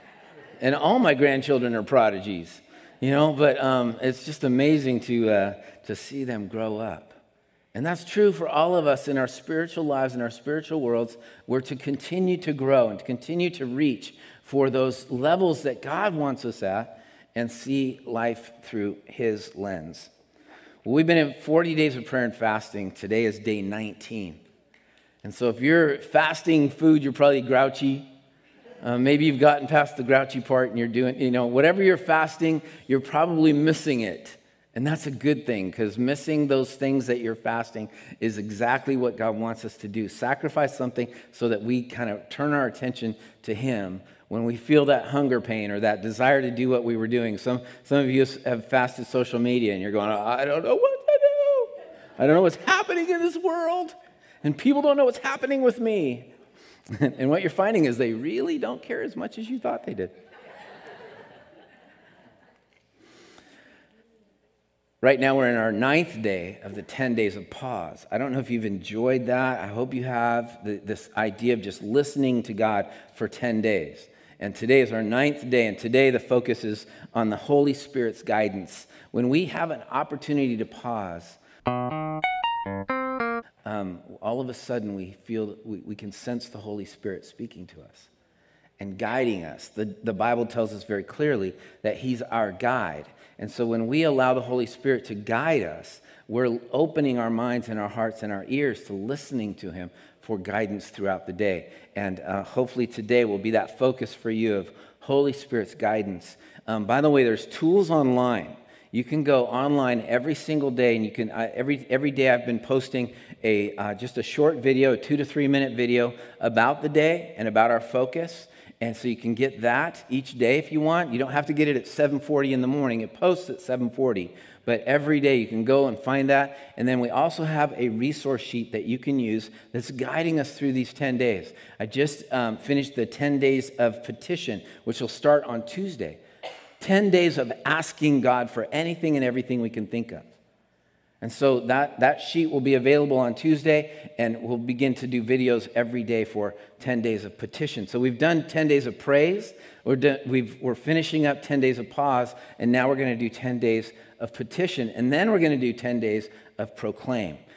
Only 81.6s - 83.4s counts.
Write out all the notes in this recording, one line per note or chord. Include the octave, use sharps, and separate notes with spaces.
B2
D#3
F#5
A#5
G2
C4
A#3